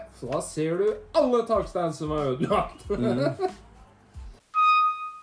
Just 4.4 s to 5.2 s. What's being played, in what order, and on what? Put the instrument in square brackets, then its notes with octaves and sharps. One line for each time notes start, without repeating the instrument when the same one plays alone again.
[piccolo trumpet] D#6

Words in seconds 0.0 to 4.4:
Så da ser du alle takstein som er ødelagt.